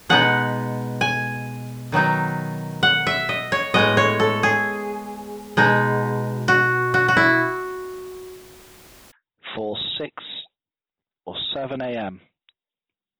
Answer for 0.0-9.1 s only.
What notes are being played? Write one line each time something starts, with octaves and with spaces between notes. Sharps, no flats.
B2 G#3 B3 D#4 F#5
G#5
D#3 F#3 B3 D#4
F#5
E5
D#5
C#5
A2 G#3 B3 D#5
C#5
A4
G#4
B2 G#3 D#4
F#4
F#4
F#4
E4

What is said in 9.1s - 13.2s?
for six or seven a.m.